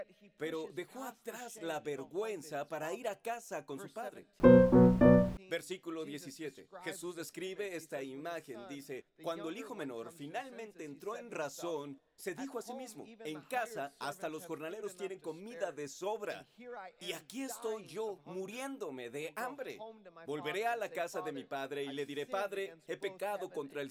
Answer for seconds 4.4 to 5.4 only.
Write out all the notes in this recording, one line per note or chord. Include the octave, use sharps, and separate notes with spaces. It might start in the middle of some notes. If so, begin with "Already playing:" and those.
B2 F#3 B3 C5
B2 F#3 B3
B2 F#3 B3 D5